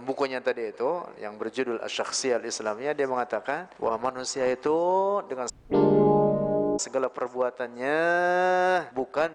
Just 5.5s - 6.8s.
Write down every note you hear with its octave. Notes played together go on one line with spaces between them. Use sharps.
D3 G3 G#3 A#3 D4 F4